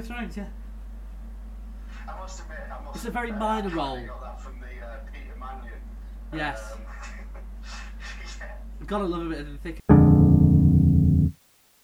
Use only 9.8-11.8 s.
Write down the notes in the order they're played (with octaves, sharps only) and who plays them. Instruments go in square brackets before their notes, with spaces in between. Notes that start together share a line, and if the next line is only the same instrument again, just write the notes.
[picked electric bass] D#1 F2 D3 G#3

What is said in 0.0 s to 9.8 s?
of Thrones. Yeah. I must admit, I must It's a very admit, minor I role. got that from the uh, Peter Mannion. Yes. Um, yeah. Gotta love a bit of the thick